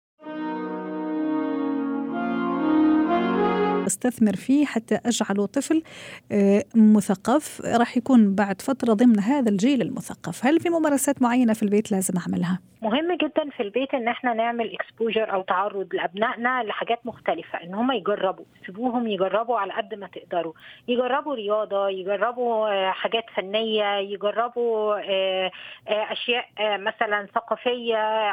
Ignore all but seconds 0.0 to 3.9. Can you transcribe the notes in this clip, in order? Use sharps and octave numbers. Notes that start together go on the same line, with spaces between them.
D#3 F#3 B3 D#4
D#4
D#3 A#3 C#4
F3 A#3 C#4 F4
D#4
F#3 A#3 C#4 F4
G#4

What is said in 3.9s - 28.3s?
أستثمر فيه حتى أجعله طفل آه، مثقف؟ راح يكون بعد فترة ضمن هذا الجيل المثقف. هل في ممارسات معينة في البيت لازم أعملها؟ مهم جدا في البيت إن إحنا نعمل اكسبوجر أو تعرض لأبنائنا لحاجات مختلفة إن هم يجربوا سيبوهم يجربوا على قد ما تقدروا. يجربوا رياضة يجربوا آه، حاجات فنية يجربوا آه، آه، أشياء مثلا ثقافية